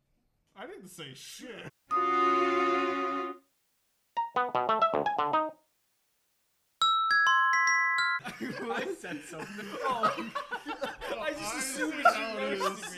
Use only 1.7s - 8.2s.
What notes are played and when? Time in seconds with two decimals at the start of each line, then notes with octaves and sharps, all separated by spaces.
1.91 C#4 F4 F#4 D#6
4.17 A#5
4.36 B3
4.55 B2
4.69 A3
4.82 E5
4.94 D2
5.06 G#5
5.19 D3
5.33 D#4
6.82 E6
7.11 G#6
7.27 C6
7.53 B6
7.67 B6
7.98 F6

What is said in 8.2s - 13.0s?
I said something. Oh. I just assumed assumed you roasted me.